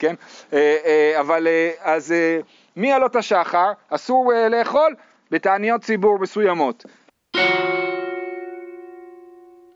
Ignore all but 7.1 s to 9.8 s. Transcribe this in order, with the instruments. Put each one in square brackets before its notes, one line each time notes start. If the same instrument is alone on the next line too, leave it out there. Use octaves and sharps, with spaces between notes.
[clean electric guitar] F4 F#4 C#5 F#5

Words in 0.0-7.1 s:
כן? אה, אה, אבל אה, אז מעלות השחר אסור לאכול בתעניות ציבור מסוימות.